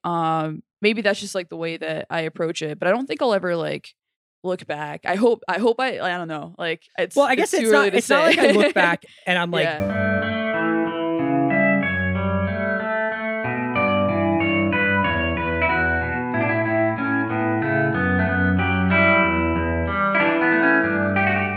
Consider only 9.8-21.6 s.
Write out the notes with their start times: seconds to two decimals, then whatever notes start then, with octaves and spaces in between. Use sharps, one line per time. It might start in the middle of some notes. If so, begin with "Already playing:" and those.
Already playing: G2 D5
9.90 A3
10.22 A3
10.54 E3
10.87 E3
11.19 C#3
11.50 G3 E5
11.83 F#2 C#5
12.15 G3
12.47 A3
12.80 A3
13.12 A3
13.44 B2
13.76 G2 D5
14.09 E3
14.40 G2 C#5
14.72 G2 B4
15.04 E2 C#5
15.37 E2 B4
15.62 E4
15.69 E2 F#4
16.01 B2
16.34 A2 E4
16.41 D4
16.49 E4
16.65 A2 E4
16.97 A2 C#4
17.30 A2 B3
17.62 C#3 A3
17.94 F#2 B3
18.19 A3
18.26 F#2 B3
18.59 F#3 G4
18.90 G3 E4
19.23 E2
19.56 E2
19.87 G3
20.15 E4
20.20 E3 D4
20.41 B3
20.52 A3
20.63 C#4
20.83 G2 D4
21.16 A3 G4
21.27 F#4
21.36 G4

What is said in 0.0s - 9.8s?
Um, maybe that's just like the way that I approach it, but I don't think I'll ever like look back. I hope I hope I I don't know. Like it's Well, I guess too it's, early not. to It's not like. I look back and I'm like Yeah.